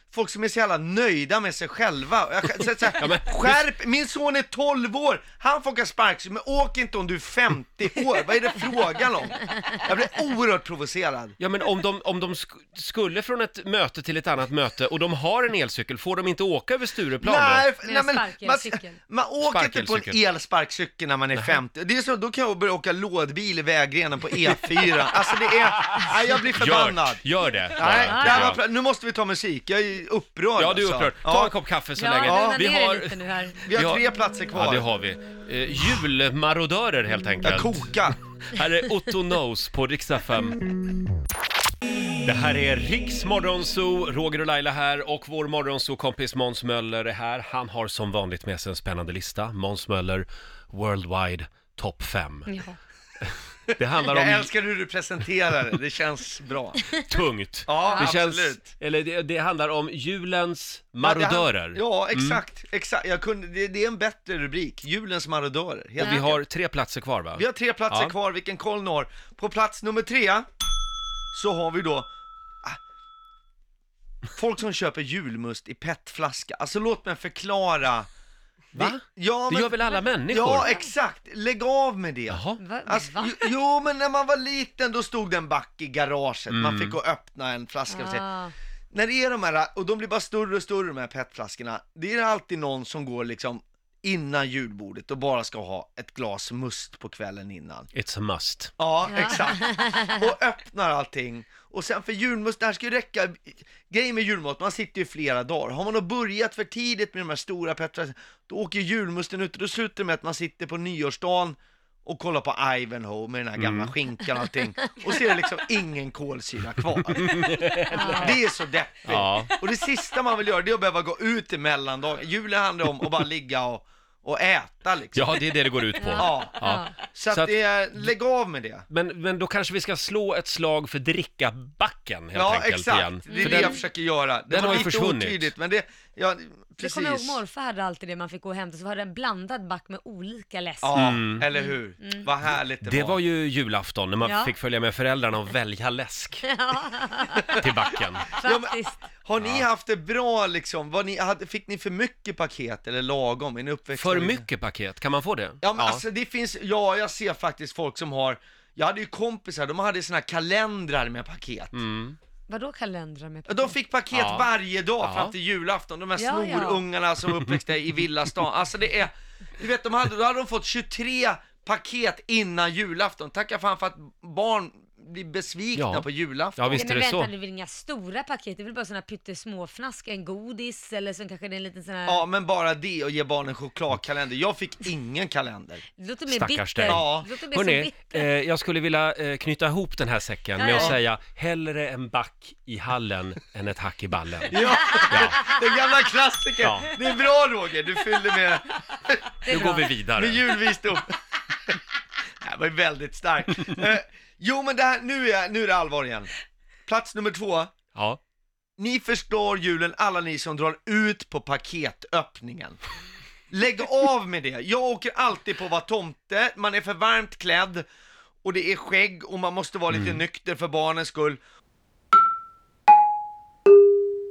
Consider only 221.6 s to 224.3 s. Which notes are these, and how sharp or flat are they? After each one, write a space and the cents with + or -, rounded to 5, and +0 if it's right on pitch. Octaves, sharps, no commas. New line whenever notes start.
E6 +30
G#5 +10
G4 +45